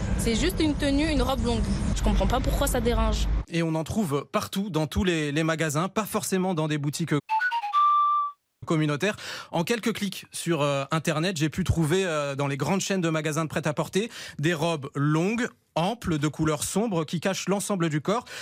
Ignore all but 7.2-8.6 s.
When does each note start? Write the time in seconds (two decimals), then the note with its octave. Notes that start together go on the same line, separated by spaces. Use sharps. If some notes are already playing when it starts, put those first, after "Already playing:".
7.30 A5
7.40 F#6
7.51 A#5
7.62 G#5
7.73 D6